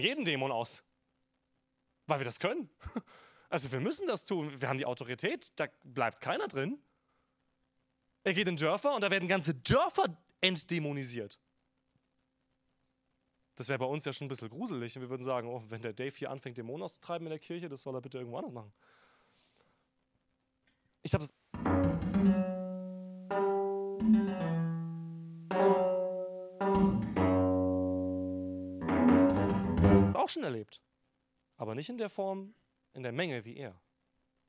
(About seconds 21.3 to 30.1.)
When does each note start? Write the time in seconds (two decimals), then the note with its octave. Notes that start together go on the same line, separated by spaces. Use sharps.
21.54 E2
21.65 F#2
21.84 E3
22.02 F#3
22.14 G3
22.25 F#3
23.30 G3
24.00 A3
24.13 G3
24.27 F#3
24.40 E3
25.51 F#3
25.59 G3
25.67 F#3
26.60 G3
26.75 G3
26.88 A2
27.02 E2
27.16 F#2
28.81 E2
28.88 F#2
28.96 E2
29.08 F#2
29.29 F#2
29.36 G2
29.49 G2
29.63 E2
29.77 E2
29.84 G2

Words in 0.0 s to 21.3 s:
jeden Dämon aus, weil wir das können. Also wir müssen das tun, wir haben die Autorität, da bleibt keiner drin. Er geht in Dörfer und da werden ganze Dörfer entdämonisiert. Das wäre bei uns ja schon ein bisschen gruselig. Und wir würden sagen, oh, wenn der Dave hier anfängt, Dämonen auszutreiben in der Kirche, das soll er bitte irgendwo anders machen. Ich habe das